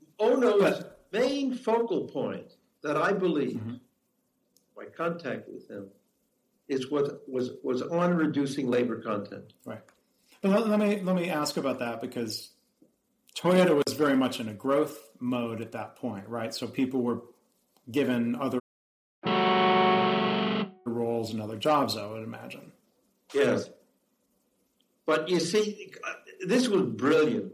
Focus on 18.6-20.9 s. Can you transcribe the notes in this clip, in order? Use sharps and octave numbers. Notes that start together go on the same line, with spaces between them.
F#3 G3 A3